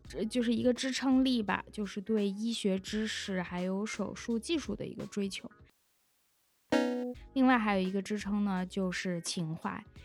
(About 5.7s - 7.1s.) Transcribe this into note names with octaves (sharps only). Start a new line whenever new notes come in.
B3 C#4 D#4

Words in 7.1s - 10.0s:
另外还有一个支撑呢，就是情怀。